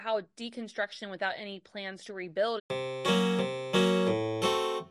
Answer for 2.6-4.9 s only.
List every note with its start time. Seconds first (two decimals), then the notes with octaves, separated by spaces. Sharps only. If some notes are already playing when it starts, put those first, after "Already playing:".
2.70 C3
3.05 F#3 A#3 C#4 F#4
3.39 C3
3.74 F#3 A#3 C#4 F#4
4.07 A2
4.42 A3 C4 F#4 A4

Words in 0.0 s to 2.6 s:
how deconstruction without any plans to rebuild